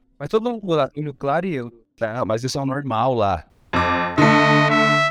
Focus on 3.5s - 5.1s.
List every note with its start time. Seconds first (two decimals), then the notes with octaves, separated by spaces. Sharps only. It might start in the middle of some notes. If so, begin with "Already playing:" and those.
3.73 F2 D6
4.18 D3 A3 D#5
4.70 E5